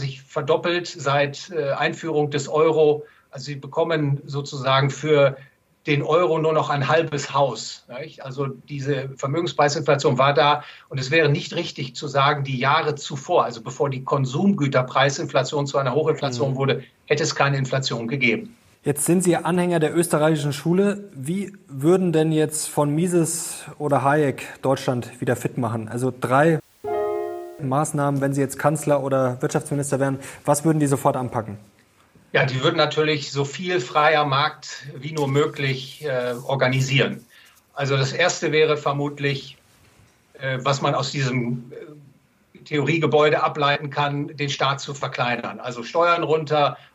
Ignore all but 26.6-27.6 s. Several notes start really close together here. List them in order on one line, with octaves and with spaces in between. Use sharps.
G#4 F5 F4 D#5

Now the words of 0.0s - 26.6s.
sich verdoppelt seit Einführung des Euro. Also Sie bekommen sozusagen für den Euro nur noch ein halbes Haus. Also diese Vermögenspreisinflation war da und es wäre nicht richtig zu sagen, die Jahre zuvor, also bevor die Konsumgüterpreisinflation zu einer Hochinflation mhm. wurde, hätte es keine Inflation gegeben. Jetzt sind Sie Anhänger der österreichischen Schule. Wie würden denn jetzt von Mises oder Hayek Deutschland wieder fit machen? Also drei